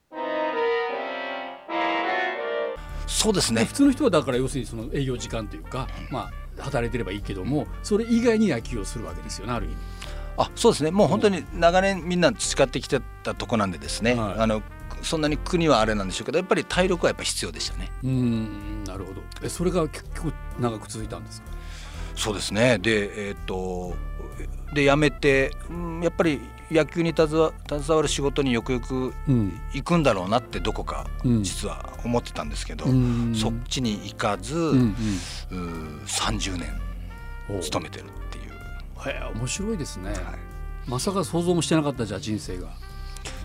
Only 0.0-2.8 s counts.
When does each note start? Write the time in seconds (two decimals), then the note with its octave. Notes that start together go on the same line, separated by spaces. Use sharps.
0.13 E3 B3 C4 D#4
0.52 B3 A#4
0.89 C3 F3 G3 C4 C#4
1.69 E3 F#3 G#3 A#3 D#4 E4
2.04 G3 A3 B3 C#4 F4 F#4
2.35 G#2 A3 A#4 C5 D5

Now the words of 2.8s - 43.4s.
そうですあ、ね普通の人はだから要するにその営業時間というか、まあ働いてればいいけどもそれ以外に野球をするわけですよねある意味あそうですね。もう本当に長年みんな培ってきてたとこなんでですね、はい。あのそんなに国はあれなんでしょうけどやっぱり体力はやっぱ必要でしたね。うーんなるほど。えそれが結構長く続いたんですか？そうですね。でえーっとで辞めて、うんやっぱり野球に携わる仕事によくよくうん。行くんだろうなってどこかうん。実は思ってたんですけど、うん。そっちに行かず、うんうん。うー30年勤めてる へへえ面白いですね、はい。まさか想像もしてなかったじゃあ人生が。